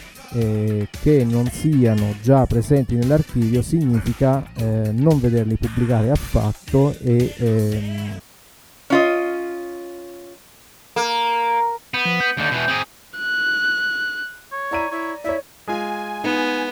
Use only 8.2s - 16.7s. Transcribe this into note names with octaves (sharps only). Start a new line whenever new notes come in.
C#4 F4 D#5
A#3
B3 G6
F3
G6
D#2 D3
B2 E3
C4 G#4
F#6
C#5
E4 D5 A#5 D#7
E4 C#5
E4 C#5 D5 E5
G#3 F4 G#5
B3 D#4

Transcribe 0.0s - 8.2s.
eh, che non siano già presenti nell'archivio significa eh, non vederli pubblicare affatto e ehm,